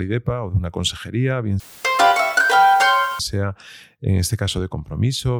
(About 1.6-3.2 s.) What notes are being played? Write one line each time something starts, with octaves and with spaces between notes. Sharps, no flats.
C5
F4 G4 B4 D5
E5 C#6
F#6 G6
B4 G5 F6
C#5 C6 F6 G6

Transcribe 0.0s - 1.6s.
IDEPA o de una consejería, bien